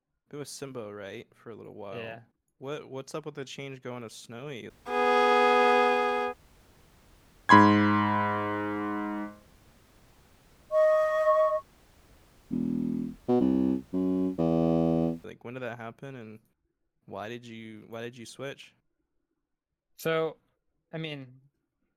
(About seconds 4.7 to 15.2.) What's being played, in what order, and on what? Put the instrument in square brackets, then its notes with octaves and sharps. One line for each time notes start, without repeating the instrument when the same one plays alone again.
[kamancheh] B3 G#4
[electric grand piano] G#2 B5 C6 G#6
[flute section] D#5 C#6
[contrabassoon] E1
B2
C2
F#2
E2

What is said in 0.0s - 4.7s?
been with Simba, right, for a little while. Yeah. What what's up with the change going to Snowy?